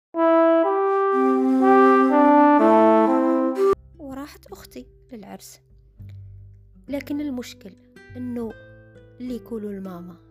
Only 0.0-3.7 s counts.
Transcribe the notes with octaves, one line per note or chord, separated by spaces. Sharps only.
E4
G4
C4
G4
D4
A3 E4
C4
G4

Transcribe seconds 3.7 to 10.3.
وراحت أختي للعرس. لكن المشكل إنه اللي يقولوا الماما